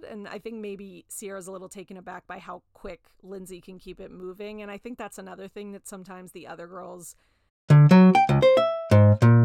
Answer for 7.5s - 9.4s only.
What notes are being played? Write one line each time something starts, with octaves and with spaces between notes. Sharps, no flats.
D3
F#3
G5
C#2
C5
E5
G#2
A#2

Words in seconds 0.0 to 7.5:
And I think maybe Ciara's a little taken aback by how quick Lindsay can keep it moving. And I think that's another thing that sometimes the other girls